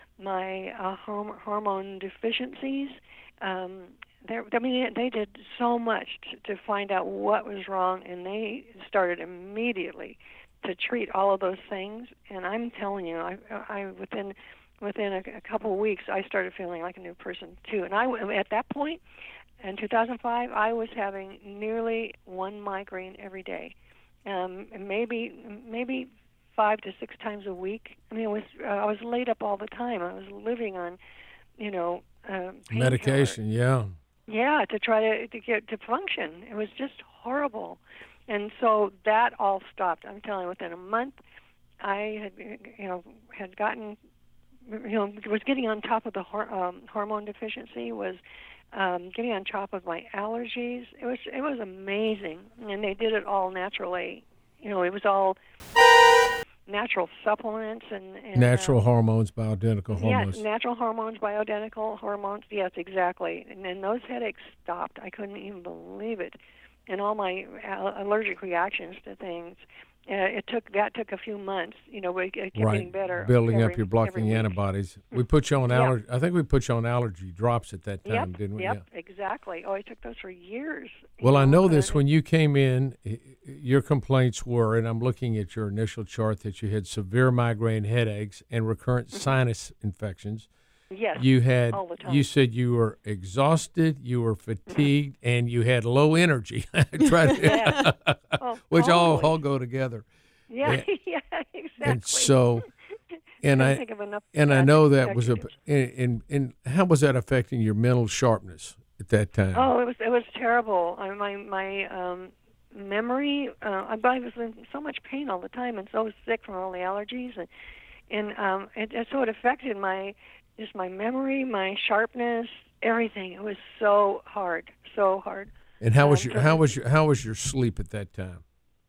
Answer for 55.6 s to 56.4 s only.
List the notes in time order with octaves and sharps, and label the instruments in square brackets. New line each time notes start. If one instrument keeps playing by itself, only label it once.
[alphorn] A#4 [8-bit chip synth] B4 G5 B5 [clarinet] A#5